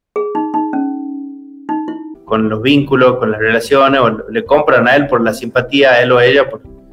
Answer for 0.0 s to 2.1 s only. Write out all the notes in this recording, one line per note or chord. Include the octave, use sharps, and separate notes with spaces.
G#4
D#4
D#4
C#4
D#4
E4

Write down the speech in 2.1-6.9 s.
con los vínculos, con las relaciones, o le compran a él por la simpatía, a él o a ella, por,